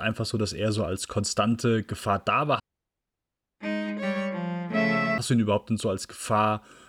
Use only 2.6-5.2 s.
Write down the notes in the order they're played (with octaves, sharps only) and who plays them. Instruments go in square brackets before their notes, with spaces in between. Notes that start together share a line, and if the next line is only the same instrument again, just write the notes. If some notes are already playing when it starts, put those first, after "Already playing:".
[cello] G#3 D#4
G3 C#5
F3
[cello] C#3 F3 [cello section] A3 E5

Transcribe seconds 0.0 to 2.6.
Einfach so, dass er so als konstante Gefahr da war?